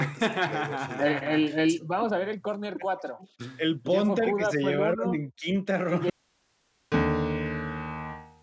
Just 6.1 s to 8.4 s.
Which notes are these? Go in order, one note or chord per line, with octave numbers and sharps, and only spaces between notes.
D#2 D3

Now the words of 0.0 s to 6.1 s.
antes que Clyde, El- el- el- vamos a ver el corner 4. El Jeff punter que se llevaron uno. en quinta ronda.